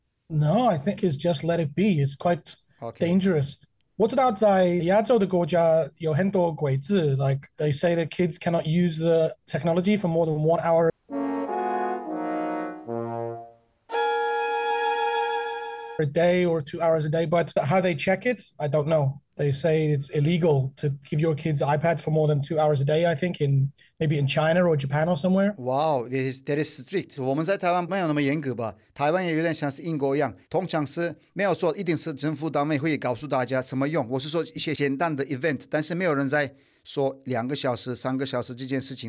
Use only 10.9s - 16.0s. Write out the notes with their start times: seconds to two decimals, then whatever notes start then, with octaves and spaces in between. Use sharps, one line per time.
11.10 F#2 A3 A#3 C#4
11.47 G#3 B3 F4 F#4 A4 G#5
12.07 F3 F#3 A#3 D#4
12.87 A#2
13.91 A#4 G#5